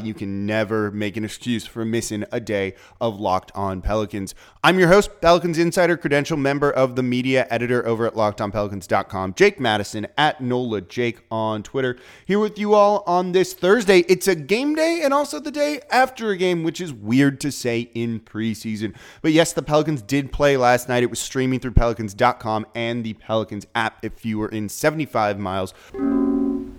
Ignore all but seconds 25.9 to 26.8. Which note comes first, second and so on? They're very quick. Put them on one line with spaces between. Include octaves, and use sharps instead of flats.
G4 C#4 A#3 C4 F#4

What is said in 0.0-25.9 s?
You can never make an excuse for missing a day of Locked On Pelicans. I'm your host, Pelicans Insider, credential member of the media editor over at LockedOnPelicans.com, Jake Madison at NOLA Jake on Twitter. Here with you all on this Thursday. It's a game day and also the day after a game, which is weird to say in preseason. But yes, the Pelicans did play last night. It was streaming through Pelicans.com and the Pelicans app if you were in 75 miles